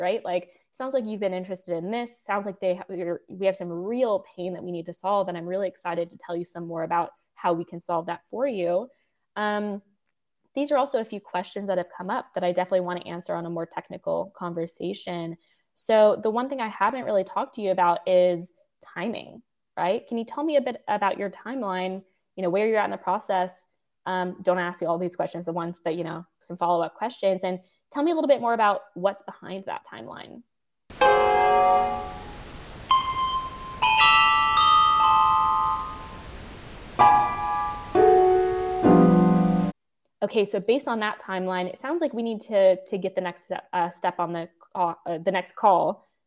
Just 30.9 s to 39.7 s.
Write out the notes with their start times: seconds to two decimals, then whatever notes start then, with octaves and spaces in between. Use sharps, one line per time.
31.01 F#3 A#3 G#4 C5 G#5
32.91 C6
33.82 A5 B5 D#7 G7
33.98 D6 E6 B6 E7 F7 G7
34.57 D#6 G7
35.00 A5 C6
36.99 G#5 B5 D6
37.95 F#4 G#4 A4
38.83 F3 G3 B3 D4 F4 G4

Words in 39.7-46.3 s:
Okay, so based on that timeline, it sounds like we need to to get the next step, uh, step on the uh, the next call